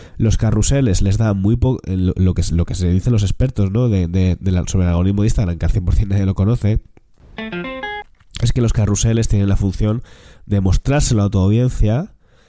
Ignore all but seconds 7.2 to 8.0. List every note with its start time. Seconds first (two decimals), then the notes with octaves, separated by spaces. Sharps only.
7.38 A3
7.52 F3
7.64 C4
7.83 G#4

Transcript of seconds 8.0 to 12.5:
es que los carruseles tienen la función de mostrárselo a tu audiencia